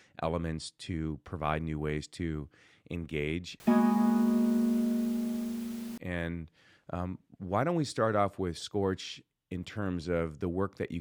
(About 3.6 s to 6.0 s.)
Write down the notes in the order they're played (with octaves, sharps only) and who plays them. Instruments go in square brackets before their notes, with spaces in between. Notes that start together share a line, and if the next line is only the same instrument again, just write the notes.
[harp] G#3 A#3 B3 F#4 D#5 G#5